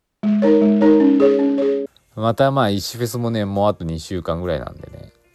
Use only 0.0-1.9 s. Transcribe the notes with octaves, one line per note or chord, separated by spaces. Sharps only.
G#3
D#4 A#4 C#5
G#3
D#4 A#4 C#5
C#4
G#4 C#5
C#4
G#4 C#5